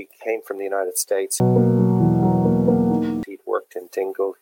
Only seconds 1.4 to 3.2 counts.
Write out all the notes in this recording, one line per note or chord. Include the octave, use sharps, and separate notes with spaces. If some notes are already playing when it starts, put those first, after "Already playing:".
Already playing: B2 F#3
A#3
F#3
E2
F#3
A#3
A#3
D#4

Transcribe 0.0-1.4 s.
He came from the United States.